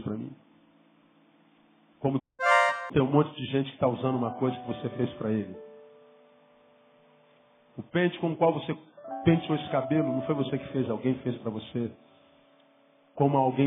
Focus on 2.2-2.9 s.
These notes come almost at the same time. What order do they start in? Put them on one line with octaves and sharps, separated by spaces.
C5 F5 D5 C6 A#5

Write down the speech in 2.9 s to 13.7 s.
tem um monte de gente que está usando uma coisa que você fez para ele. O pente com o qual você penteou esse cabelo, não foi você que fez, alguém fez para você. Como alguém